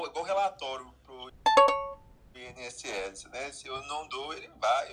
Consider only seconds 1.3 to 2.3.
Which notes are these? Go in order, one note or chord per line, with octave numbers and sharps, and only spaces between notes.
A5
C#5
C#5